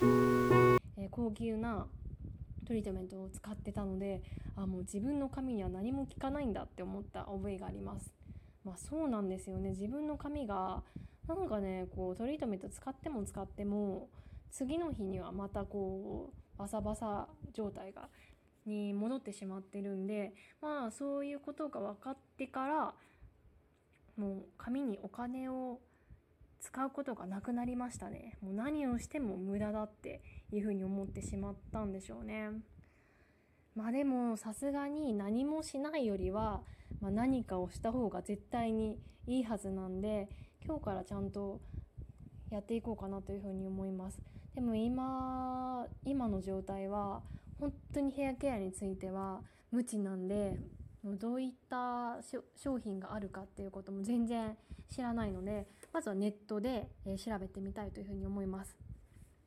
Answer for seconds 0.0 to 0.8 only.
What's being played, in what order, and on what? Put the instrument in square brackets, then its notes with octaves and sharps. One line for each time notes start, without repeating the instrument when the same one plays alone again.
[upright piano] B2 B3 G#4 [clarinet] F#4
[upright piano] B2 B3 G#4 [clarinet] F#4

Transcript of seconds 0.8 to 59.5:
えー、高級なトリートメントを使ってたのであもう自分の髪には何も効かないんだって思った覚えがあります。まあそうなんですよね。自分の髪がなんかねこうトリートメント使っても使っても次の日にはまたこうバサバサ状態がに戻ってしまってるんでまあそういうことが分かってからもう紙にお金を使うことがなくなりましたね。もう何をしても無駄だっていうふうに思ってしまったんでしょうね。まあでもさすがに何もしないよりは、まあ、何かをした方が絶対にいいはずなんで今日からちゃんとやっていこうかなというふうに思います。でも今今の状態は本当にヘアケアについては無知なんでもうどういった商品があるかっていうことも全然知らないのでまずはネットでえ調べてみたいというふうに思います。